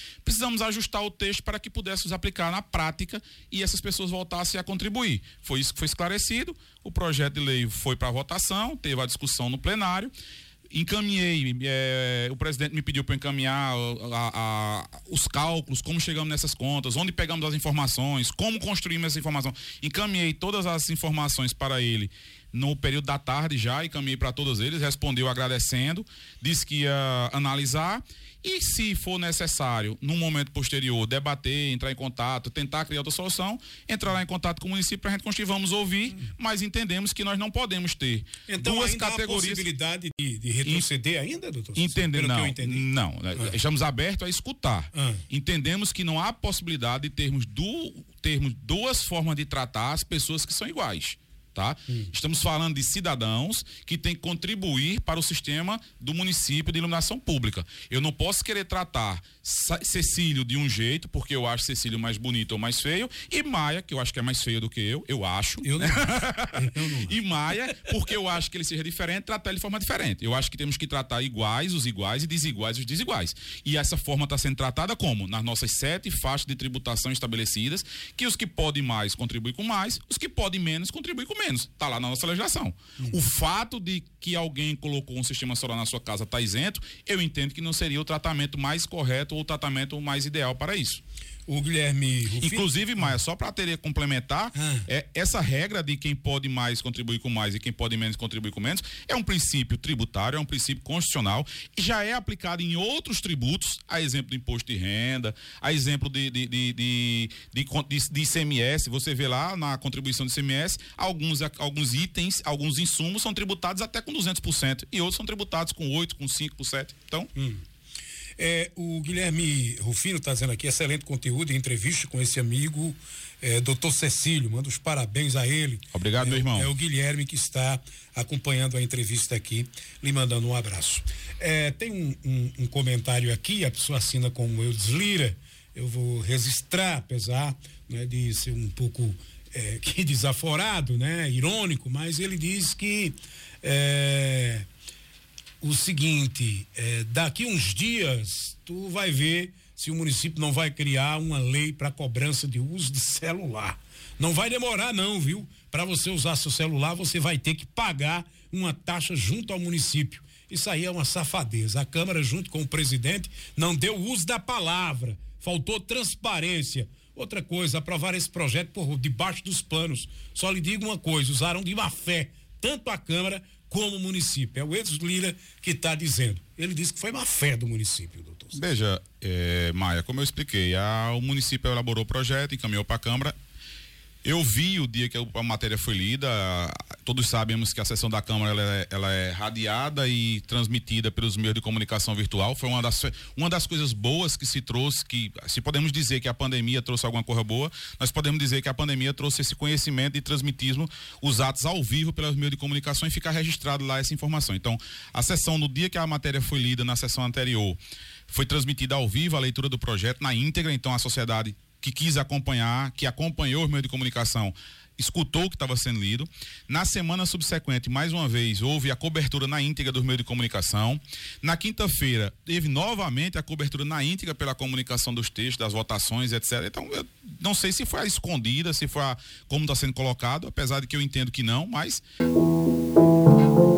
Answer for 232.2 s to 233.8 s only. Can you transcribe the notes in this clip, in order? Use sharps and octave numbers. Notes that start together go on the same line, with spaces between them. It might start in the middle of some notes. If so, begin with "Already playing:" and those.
Already playing: E2
E3
E2
E3
D2
F3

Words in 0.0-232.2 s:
precisamos ajustar o texto para que pudéssemos aplicar na prática e essas pessoas voltassem a contribuir. Foi isso que foi esclarecido. O projeto de lei foi para votação, teve a discussão no plenário encaminhei, é, o presidente me pediu para encaminhar a, a, os cálculos, como chegamos nessas contas, onde pegamos as informações, como construímos essa informação. Encaminhei todas as informações para ele no período da tarde já, encaminhei para todos eles, respondeu agradecendo, disse que ia analisar e se for necessário, num momento posterior, debater, entrar em contato, tentar criar outra solução, entrar lá em contato com o município para a gente construir, vamos ouvir, mas entendemos que nós não podemos ter então, duas categorias. Há possibilidade de, de retroceder ainda, doutor? Entender, não, não. Ah. Estamos abertos a escutar. Ah. Entendemos que não há possibilidade de termos, du, termos duas formas de tratar as pessoas que são iguais tá? Hum. Estamos falando de cidadãos que têm que contribuir para o sistema do município de iluminação pública. Eu não posso querer tratar Cecílio de um jeito, porque eu acho Cecílio mais bonito ou mais feio, e Maia, que eu acho que é mais feio do que eu, eu acho. Eu não. eu não. E Maia, porque eu acho que ele seja diferente, tratar ele de forma diferente. Eu acho que temos que tratar iguais os iguais e desiguais os desiguais. E essa forma está sendo tratada como? Nas nossas sete faixas de tributação estabelecidas, que os que podem mais contribuem com mais, os que podem menos contribuem com menos. Está lá na nossa legislação. O fato de que alguém colocou um sistema solar na sua casa está isento, eu entendo que não seria o tratamento mais correto ou o tratamento mais ideal para isso. O Guilherme. Rufino. Inclusive, Maia, só para ter complementar, ah. é, essa regra de quem pode mais contribuir com mais e quem pode menos contribuir com menos é um princípio tributário, é um princípio constitucional e já é aplicado em outros tributos, a exemplo do imposto de renda, a exemplo de, de, de, de, de, de ICMS. Você vê lá na contribuição do ICMS, alguns, alguns itens, alguns insumos são tributados até com 200% e outros são tributados com 8%, com 5%. Então. Hum. É, o Guilherme Rufino está dizendo aqui, excelente conteúdo, entrevista com esse amigo, é, doutor Cecílio, manda os parabéns a ele. Obrigado, é, meu irmão. É o Guilherme que está acompanhando a entrevista aqui, lhe mandando um abraço. É, tem um, um, um, comentário aqui, a pessoa assina como eu deslira, eu vou registrar, apesar né, de ser um pouco é, que desaforado, né, irônico, mas ele diz que é, o seguinte: é, daqui uns dias tu vai ver se o município não vai criar uma lei para cobrança de uso de celular. Não vai demorar não, viu? Para você usar seu celular, você vai ter que pagar uma taxa junto ao município. Isso aí é uma safadeza. A Câmara, junto com o presidente, não deu uso da palavra. Faltou transparência. Outra coisa, aprovar esse projeto por debaixo dos panos. Só lhe digo uma coisa: usaram de má fé tanto a Câmara como município. É o Edson Lira que está dizendo. Ele disse que foi má fé do município, doutor. Veja, é, Maia, como eu expliquei, a, o município elaborou o projeto, encaminhou para a Câmara. Eu vi o dia que a matéria foi lida, todos sabemos que a sessão da Câmara ela é, ela é, radiada e transmitida pelos meios de comunicação virtual. Foi uma das, uma das coisas boas que se trouxe, que se podemos dizer que a pandemia trouxe alguma coisa boa, nós podemos dizer que a pandemia trouxe esse conhecimento de transmitismo, os atos ao vivo pelos meios de comunicação e ficar registrado lá essa informação. Então, a sessão, no dia que a matéria foi lida na sessão anterior, foi transmitida ao vivo a leitura do projeto na íntegra, então a sociedade que quis acompanhar, que acompanhou os meios de comunicação, escutou o que estava sendo lido. Na semana subsequente, mais uma vez, houve a cobertura na íntegra dos meios de comunicação. Na quinta-feira, teve novamente a cobertura na íntegra pela comunicação dos textos, das votações, etc. Então, eu não sei se foi a escondida, se foi a, como está sendo colocado, apesar de que eu entendo que não, mas